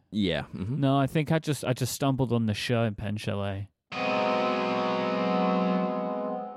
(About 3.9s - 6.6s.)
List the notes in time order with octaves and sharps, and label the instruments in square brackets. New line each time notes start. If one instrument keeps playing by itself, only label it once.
[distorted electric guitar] F#3 D#5 [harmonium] G#3 B3 C4